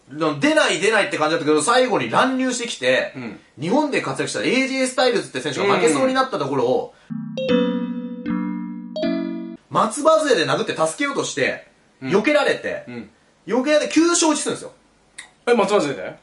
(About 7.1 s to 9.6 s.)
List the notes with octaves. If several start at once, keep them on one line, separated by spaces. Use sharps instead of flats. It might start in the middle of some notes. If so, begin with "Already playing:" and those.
Already playing: D#3 F#3 A3 B3
C5
F#3 A#3 B3 C#4 B4
F#3 A#3 D4
D#5
F#3 A#3 C#4 E4 E5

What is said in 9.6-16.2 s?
松葉杖で殴って助けようとして、避けられて、ん避けられて急所打ちするんですよ。え、松葉杖で？